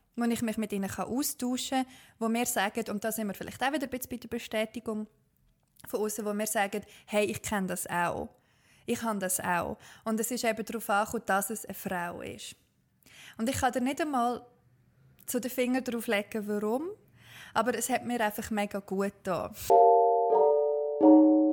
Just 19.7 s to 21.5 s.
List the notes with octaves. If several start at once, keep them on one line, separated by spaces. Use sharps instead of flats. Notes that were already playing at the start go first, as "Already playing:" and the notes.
Already playing: G4 A#4 C#5 F5 A5
A4 D5 F#5 A#5
D#4 G#4 C#5 F#5 A#5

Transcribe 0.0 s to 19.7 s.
wo ich mich mit ihnen austauschen kann, wo mir sagen, und da sind wir vielleicht auch wieder ein bisschen bei der Bestätigung von außen, wo mir sagen, hey, ich kenne das auch. Ich habe das auch. Und es ist eben darauf angekommen, dass es eine Frau ist. Und ich kann dir nicht einmal zu den Fingern drauf legen, warum. Aber es hat mir einfach mega gut getan.